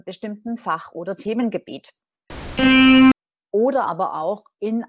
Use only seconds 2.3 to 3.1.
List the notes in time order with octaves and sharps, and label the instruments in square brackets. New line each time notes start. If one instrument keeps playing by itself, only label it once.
[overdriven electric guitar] C4